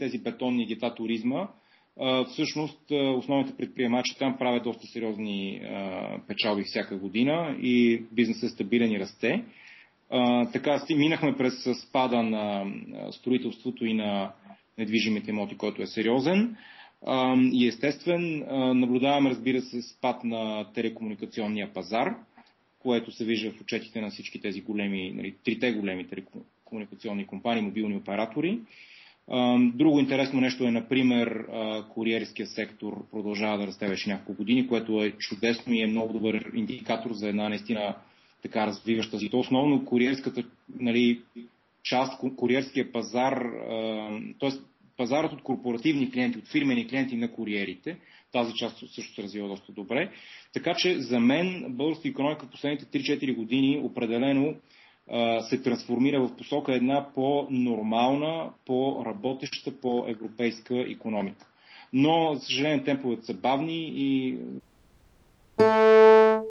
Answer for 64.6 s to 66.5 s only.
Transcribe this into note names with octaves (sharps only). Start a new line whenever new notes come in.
A3 A4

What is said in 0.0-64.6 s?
тези бетонни гета туризма, всъщност основните предприемачи там правят доста сериозни печалби всяка година и бизнесът е стабилен и расте. Така минахме през спада на строителството и на недвижимите имоти, който е сериозен и естествен. Наблюдаваме, разбира се, спад на телекомуникационния пазар, което се вижда в отчетите на всички тези големи, нали, трите големи телекомуникационни компании, мобилни оператори. Друго интересно нещо е, например, куриерския сектор продължава да расте вече няколко години, което е чудесно и е много добър индикатор за една наистина така развиваща си. То основно куриерската нали, част, куриерския пазар, т.е. пазарът от корпоративни клиенти, от фирмени клиенти на куриерите, тази част също се развива доста добре. Така че за мен българска економика в последните 3-4 години определено се трансформира в посока една по-нормална, по-работеща, по-европейска економика. Но, за съжаление, темповете са бавни и